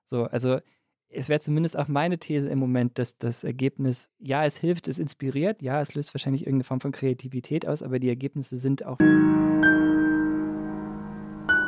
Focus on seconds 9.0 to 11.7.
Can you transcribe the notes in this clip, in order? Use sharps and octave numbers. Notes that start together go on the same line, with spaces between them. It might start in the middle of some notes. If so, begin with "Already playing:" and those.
Already playing: G#2 D#3 F#3 G#6
G6
F#6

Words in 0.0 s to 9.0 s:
So, also es wäre zumindest auch meine These im Moment, dass das Ergebnis, ja, es hilft, es inspiriert, ja, es löst wahrscheinlich irgendeine Form von Kreativität aus, aber die Ergebnisse sind auch